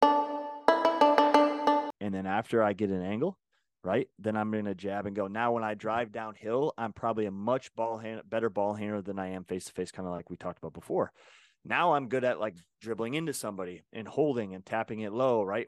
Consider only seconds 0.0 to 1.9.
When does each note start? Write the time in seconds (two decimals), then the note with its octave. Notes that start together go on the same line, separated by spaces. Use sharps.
0.02 D4
0.68 E4
0.85 E4
1.01 D4
1.18 D4
1.34 D4
1.67 D4